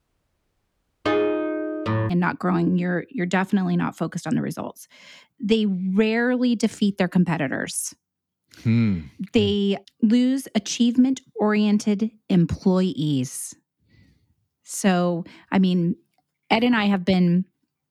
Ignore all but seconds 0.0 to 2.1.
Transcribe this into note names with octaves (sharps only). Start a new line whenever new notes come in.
D#4 F4 G#4
F#2 A2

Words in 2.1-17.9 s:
and not growing, you're you're definitely not focused on the results. They rarely defeat their competitors. Hmm. They lose achievement oriented employees. So, I mean, Ed and I have been